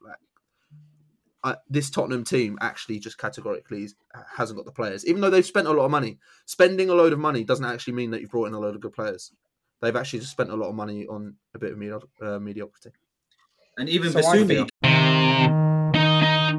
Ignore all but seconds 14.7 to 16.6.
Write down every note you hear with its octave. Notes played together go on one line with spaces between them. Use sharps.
C3 D#3
D#3
D#3 D#4
D#4